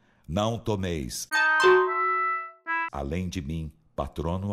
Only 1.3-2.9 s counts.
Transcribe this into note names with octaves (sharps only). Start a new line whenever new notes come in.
D#4 A5 C#7
F#4 A5 C6
E5
E4